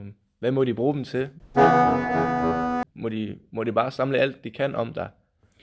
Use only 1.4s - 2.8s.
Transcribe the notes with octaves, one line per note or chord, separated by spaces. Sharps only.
C#3 E3 B3
F#2
C#3 E3
E2